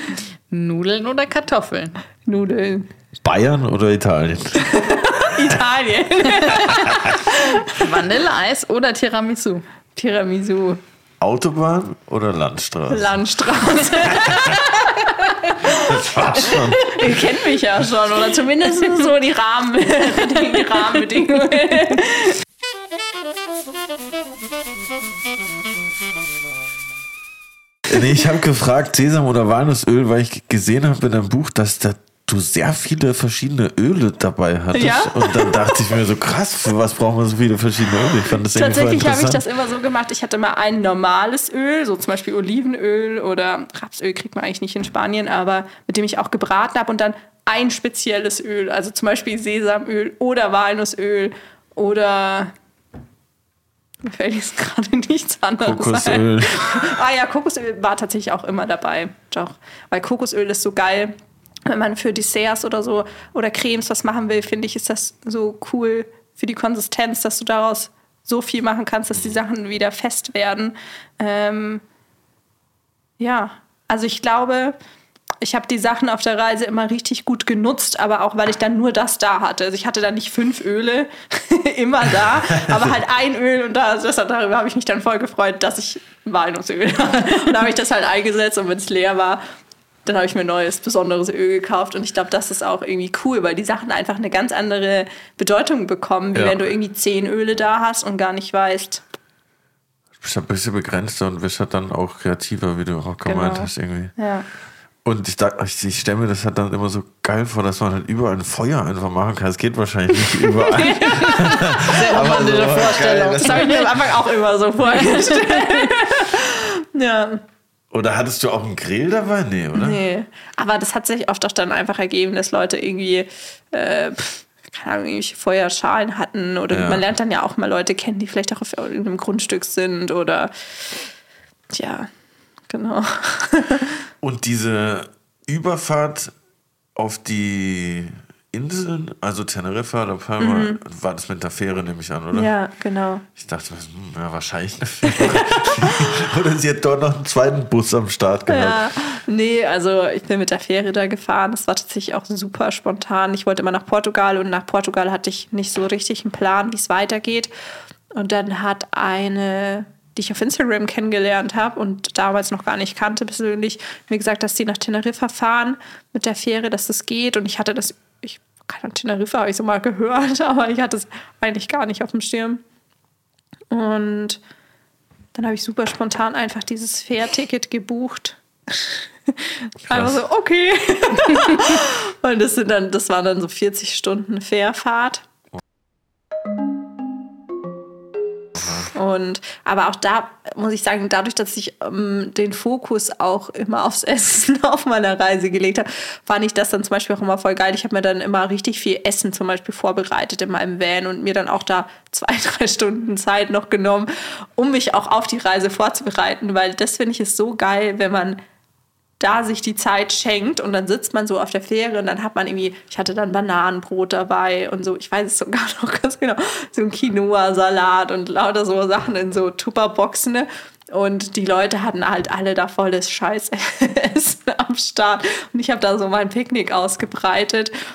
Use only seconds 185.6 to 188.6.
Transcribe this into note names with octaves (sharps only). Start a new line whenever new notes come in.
D#5
G#3
C#4
C4
F4
F3
G#4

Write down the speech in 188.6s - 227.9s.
Und aber auch da muss ich sagen, dadurch, dass ich ähm, den Fokus auch immer aufs Essen auf meiner Reise gelegt habe, fand ich das dann zum Beispiel auch immer voll geil. Ich habe mir dann immer richtig viel Essen zum Beispiel vorbereitet in meinem Van und mir dann auch da zwei, drei Stunden Zeit noch genommen, um mich auch auf die Reise vorzubereiten, weil das finde ich ist so geil, wenn man da sich die Zeit schenkt und dann sitzt man so auf der Fähre und dann hat man irgendwie, ich hatte dann Bananenbrot dabei und so, ich weiß es sogar noch ganz genau, so ein Quinoa-Salat und lauter so Sachen in so Tupperboxen. Ne? Und die Leute hatten halt alle da volles Scheißessen am Start. Und ich habe da so mein Picknick ausgebreitet.